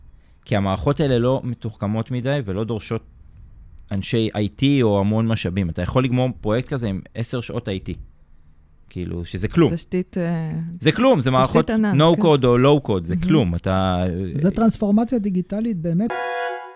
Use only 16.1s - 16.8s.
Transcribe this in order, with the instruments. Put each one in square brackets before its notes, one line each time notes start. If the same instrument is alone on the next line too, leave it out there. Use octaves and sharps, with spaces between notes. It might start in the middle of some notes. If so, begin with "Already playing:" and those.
Already playing: [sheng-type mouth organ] F#4 B4 F5 G#5